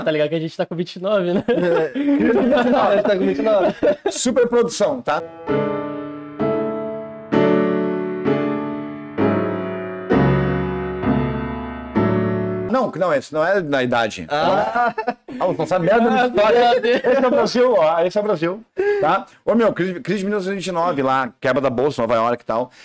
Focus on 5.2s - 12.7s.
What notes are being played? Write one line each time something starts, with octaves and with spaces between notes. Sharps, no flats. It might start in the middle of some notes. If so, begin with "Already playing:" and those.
Already playing: E3
D3 G#3 D4 A4
D3 A3 E4 G#4
D3 F#3 A3 D4
D3 A3 D4 G#4
G#2 F#3 C#4 E4 G#4
C#2 C#3 F#3 B3 F#4
C#2 B2 A3
A2 F#3 A3 D4 A4